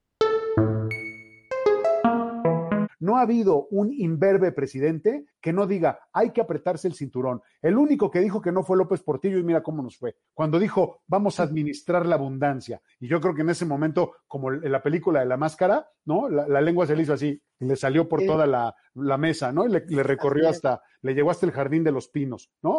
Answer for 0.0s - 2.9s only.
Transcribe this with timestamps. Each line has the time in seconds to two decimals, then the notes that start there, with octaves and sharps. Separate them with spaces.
0.21 A4
0.57 A2
0.91 C#7
1.51 C5
1.66 G#4
1.84 E5
2.04 A#3
2.45 E3
2.72 G#3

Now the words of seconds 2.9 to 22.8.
No ha habido un imberbe presidente que no diga hay que apretarse el cinturón. El único que dijo que no fue López Portillo y mira cómo nos fue. Cuando dijo vamos a administrar la abundancia. Y yo creo que en ese momento, como en la película de la máscara, ¿no? La, la lengua se le hizo así y le salió por toda la, la, mesa, ¿no? Y le, le recorrió hasta, le llegó hasta el jardín de los pinos, ¿no?